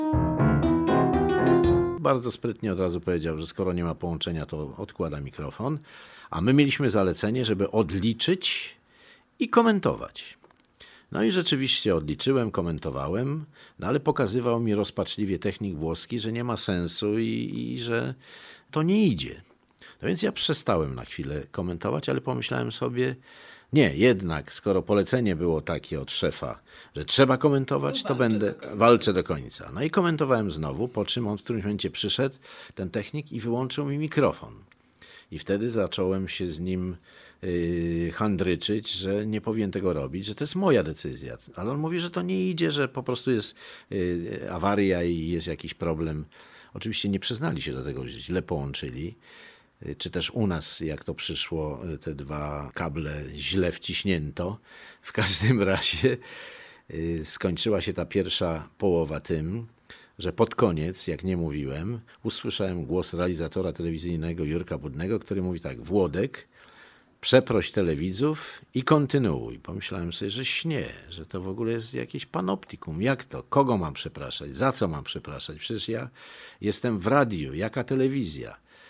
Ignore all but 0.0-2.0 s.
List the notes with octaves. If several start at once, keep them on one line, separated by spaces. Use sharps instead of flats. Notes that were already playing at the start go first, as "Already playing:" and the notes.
Already playing: D#4
E1
D2 C#3 E3
E2 E4
C3 E3 G#3 C4 F#4
E2 G4
F#4
C3 E3 G#3 C4
F4
F1 F4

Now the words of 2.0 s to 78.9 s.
bardzo sprytnie od razu powiedział, że skoro nie ma połączenia, to odkłada mikrofon. A my mieliśmy zalecenie, żeby odliczyć i komentować. No i rzeczywiście odliczyłem, komentowałem, no ale pokazywał mi rozpaczliwie technik włoski, że nie ma sensu i, i że to nie idzie. No więc ja przestałem na chwilę komentować, ale pomyślałem sobie, nie, jednak, skoro polecenie było takie od szefa, że trzeba komentować, to będę, walczę do końca. No i komentowałem znowu, po czym on w którymś momencie przyszedł, ten technik, i wyłączył mi mikrofon. I wtedy zacząłem się z nim yy, handryczyć, że nie powinien tego robić, że to jest moja decyzja. Ale on mówi, że to nie idzie, że po prostu jest yy, awaria i jest jakiś problem. Oczywiście nie przyznali się do tego, że źle połączyli. Yy, Czy też u nas, jak to przyszło, yy, te dwa kable źle wciśnięto. W każdym razie yy, skończyła się ta pierwsza połowa tym, że pod koniec, jak nie mówiłem, usłyszałem głos realizatora telewizyjnego Jurka Budnego, który mówi tak, Włodek, przeproś telewidzów i kontynuuj. Pomyślałem sobie, że śnie, że to w ogóle jest jakieś panoptikum. Jak to? Kogo mam przepraszać? Za co mam przepraszać? Przecież ja jestem w radiu. Jaka telewizja?